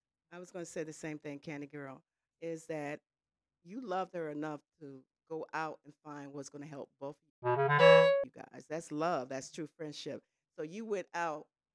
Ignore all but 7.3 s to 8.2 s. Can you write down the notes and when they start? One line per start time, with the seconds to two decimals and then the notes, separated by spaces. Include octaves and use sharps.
7.45 B2
7.57 C#3
7.68 D3
7.79 E3 C#5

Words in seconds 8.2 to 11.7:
you guys. That's love. That's true friendship. So you went out,